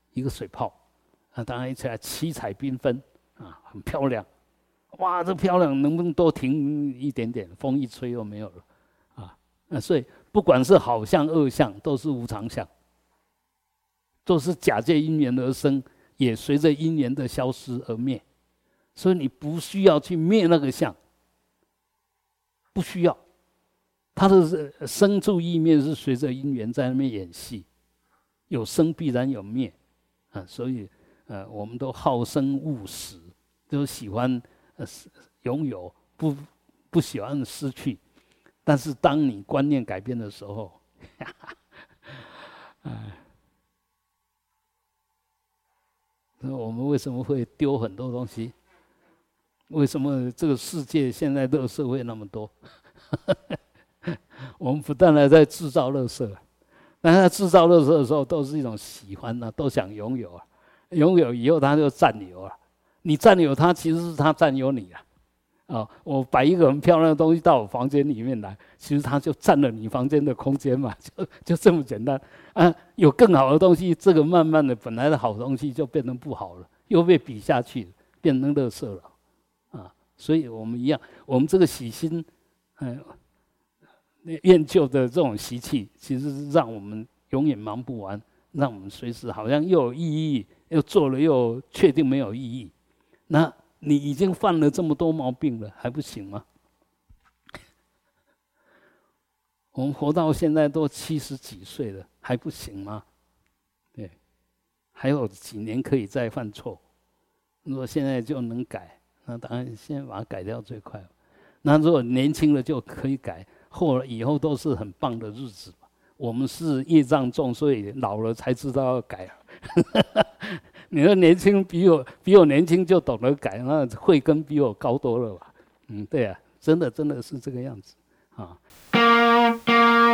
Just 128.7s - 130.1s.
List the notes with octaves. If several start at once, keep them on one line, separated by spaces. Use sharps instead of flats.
A#3
A#3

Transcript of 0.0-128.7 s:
一个水泡，啊，当然起来七彩缤纷啊，很漂亮。哇，这漂亮，能不能多停一点点？风一吹又没有了，啊，那所以不管是好相恶相，都是无常相，都是假借因缘而生，也随着因缘的消失而灭。所以你不需要去灭那个相，不需要，它的生住意灭是随着因缘在那边演戏，有生必然有灭，啊，所以呃，我们都好生恶死，都喜欢。呃，拥有不不喜欢失去，但是当你观念改变的时候，哈哈哎，那我们为什么会丢很多东西？为什么这个世界现在乐色会那么多？我们不断的在制造乐色，但在制造乐色的时候，都是一种喜欢呢，都想拥有啊，拥有以后他就占有了。你占有他，其实是他占有你啊！啊，我摆一个很漂亮的东西到我房间里面来，其实他就占了你房间的空间嘛， 就就这么简单啊！有更好的东西，这个慢慢的本来的好东西就变成不好了，又被比下去，变成垃圾了啊！所以我们一样，我们这个喜新，嗯，厌旧的这种习气，其实是让我们永远忙不完，让我们随时好像又有意义，又做了又确定没有意义。那你已经犯了这么多毛病了，还不行吗？我们活到现在都七十几岁了，还不行吗？对，还有几年可以再犯错。如果现在就能改，那当然先把它改掉最快。那如果年轻了就可以改，后以后都是很棒的日子。我们是业障重，所以老了才知道要改。哈 哈你说年轻比我比我年轻就懂得改，那慧根比我高多了吧？嗯，对啊，真的真的是这个样子啊。